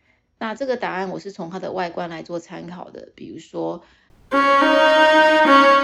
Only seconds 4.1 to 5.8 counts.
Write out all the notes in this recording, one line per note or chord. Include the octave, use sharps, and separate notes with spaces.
C#4
D#4
C#4